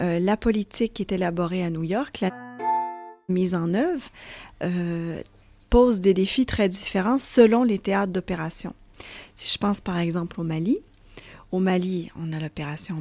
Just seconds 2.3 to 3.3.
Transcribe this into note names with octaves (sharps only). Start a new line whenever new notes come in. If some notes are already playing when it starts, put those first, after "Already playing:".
Already playing: B2 B3
F4 A4